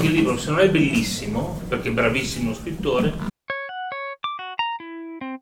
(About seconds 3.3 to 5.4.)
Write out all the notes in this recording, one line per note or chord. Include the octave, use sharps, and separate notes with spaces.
C#5
F#5
C#5
D6
F#4
A#5
E4
C4